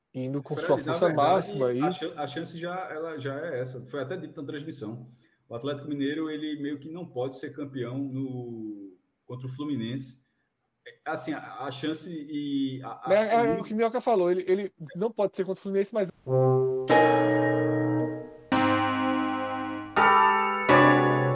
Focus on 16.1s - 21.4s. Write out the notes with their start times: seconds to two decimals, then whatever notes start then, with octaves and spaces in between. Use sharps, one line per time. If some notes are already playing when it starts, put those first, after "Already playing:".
16.27 C3
16.90 B2 D#4 A4 A#4 C#5 G#5
18.52 G#2 C4
19.96 G#3 G4 A4 B4 D#6 F6
20.69 C3 G#3 D4 F#4 B4 C#5 D5 B6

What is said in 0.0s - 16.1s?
indo com Fred, sua força verdade, máxima aí. A chance já, ela já é essa, foi até dito na transmissão. O Atlético Mineiro ele meio que não pode ser campeão no contra o Fluminense assim, a, a chance e. A, a... É, é, o que Minhoca falou, ele, ele não pode ser contra o Fluminense, mas